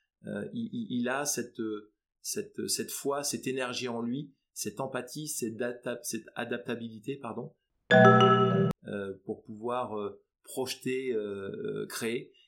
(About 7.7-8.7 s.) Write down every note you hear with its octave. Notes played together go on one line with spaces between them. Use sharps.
B2 F#3 A3 B4
G4
G4
C#3 E3 G3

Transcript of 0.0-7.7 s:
euh, il, il, a cette cette, cette foi, cette énergie en lui, cette empathie, cette, cette adaptabilité, pardon,